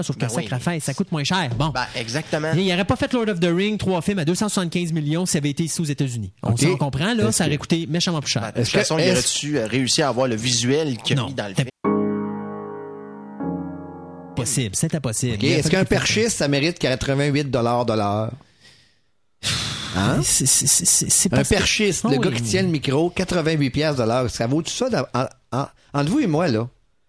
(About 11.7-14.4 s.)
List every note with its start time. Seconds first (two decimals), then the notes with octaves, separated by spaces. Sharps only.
11.84 G#2 D#3 G#3 C#4 C#6
13.40 F2 D#3 C#4